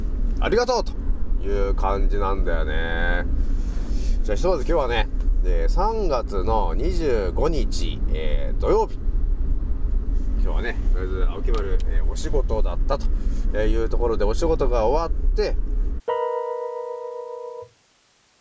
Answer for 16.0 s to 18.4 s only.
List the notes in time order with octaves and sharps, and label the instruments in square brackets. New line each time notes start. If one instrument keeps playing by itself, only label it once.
[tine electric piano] A#4 B4 D#5 A#5 B5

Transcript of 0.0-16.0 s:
ありがとうという感じなんだよね。じゃあひとまず今日はね、えー、3月の25日、えー、土曜日。今日はね、とりあえず青木丸、えー、お仕事だったというところでお仕事が終わって、